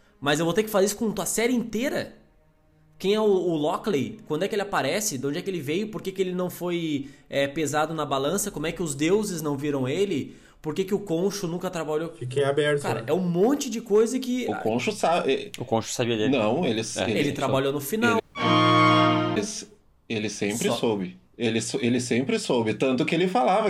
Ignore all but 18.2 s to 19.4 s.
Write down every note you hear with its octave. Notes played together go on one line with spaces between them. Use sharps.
A#2 F3 D#4 F4 C#6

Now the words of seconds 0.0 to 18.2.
Mas eu vou ter que fazer isso com a série inteira. Quem é o, o Lockley? Quando é que ele aparece? De onde é que ele veio? Por que, que ele não foi é, pesado na balança? Como é que os deuses não viram ele? Por que, que o Concho nunca trabalhou? Fiquei aberto. Cara, né? é um monte de coisa que. O Concho sabe. O Concho sabia dele. Não, eles. É. Ele trabalhou no final.